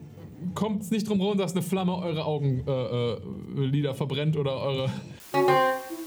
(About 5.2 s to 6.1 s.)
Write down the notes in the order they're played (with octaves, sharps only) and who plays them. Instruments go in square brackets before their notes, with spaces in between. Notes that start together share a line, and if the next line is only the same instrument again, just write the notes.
[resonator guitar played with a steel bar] C#4 [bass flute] F#4
[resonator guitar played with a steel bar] C4
[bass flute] E4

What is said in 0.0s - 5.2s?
kommt es nicht drum herum, dass eine Flamme eure Augenlider äh, Lider verbrennt oder eure